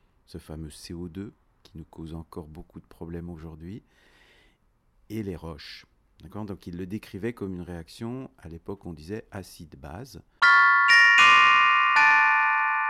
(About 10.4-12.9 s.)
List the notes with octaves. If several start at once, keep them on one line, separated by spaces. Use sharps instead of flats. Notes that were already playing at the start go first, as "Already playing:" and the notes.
B5 C#6 F6 A6 B6
A6 A#6 D7 F7
C6 D6 F#6 C7 D#7 F7
A5 F#6 A6 D7 D#7